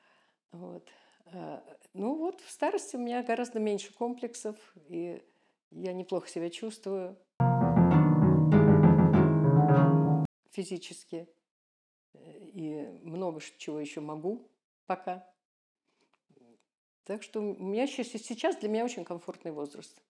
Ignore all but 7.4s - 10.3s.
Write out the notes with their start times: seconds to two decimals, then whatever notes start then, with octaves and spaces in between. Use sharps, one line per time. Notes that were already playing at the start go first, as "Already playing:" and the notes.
Already playing: C3 F3 A#3 C4
7.61 E2
7.76 F2
7.91 D#3 F#3 B3 D4
8.22 F#2
8.52 G2 G#3 B3 E4 G4
8.68 G2
8.83 F2
8.98 F2
9.13 F#2 D#3 G#3 C4 E4 G4
9.44 C#3
9.56 D3
9.68 C#3
9.74 F3 A#3 C#4 E4 G#4
10.04 D3